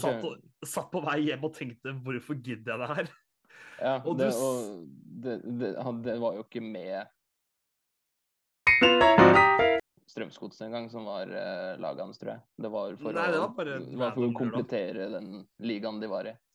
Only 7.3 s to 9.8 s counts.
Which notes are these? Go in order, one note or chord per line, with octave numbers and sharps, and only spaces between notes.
A#6 C7 C#7 D#7
B3 F4 E7 F7
E4 C#5 A#5
G#2 F3 C4 D#4 F#4 D5
G4 A#5 D#6 B6
E4 A#4 F5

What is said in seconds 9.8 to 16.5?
Strømsgodset engang som var uh, laget hans, tror jeg. Det var for, Nei, det å, var bare det var for å komplettere den ligaen de var i.